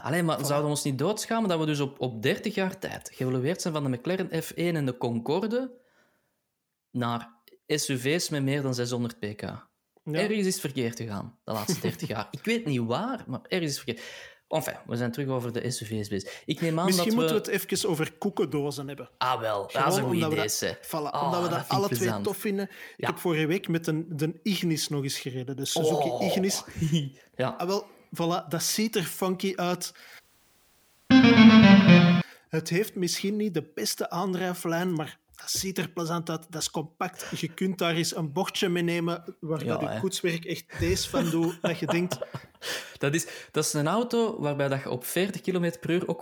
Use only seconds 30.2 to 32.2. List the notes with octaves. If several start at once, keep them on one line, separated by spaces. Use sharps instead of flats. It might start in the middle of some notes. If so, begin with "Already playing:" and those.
C4
A#3
A3
A3
G3
F3